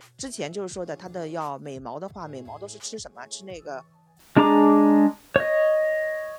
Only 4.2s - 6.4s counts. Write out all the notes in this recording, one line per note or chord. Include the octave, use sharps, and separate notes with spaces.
G#3 D4 G#4 A#5 D6
C#5 D#5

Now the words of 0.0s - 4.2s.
之前就是说的，它的要美毛的话，美毛都是吃什么？吃那个，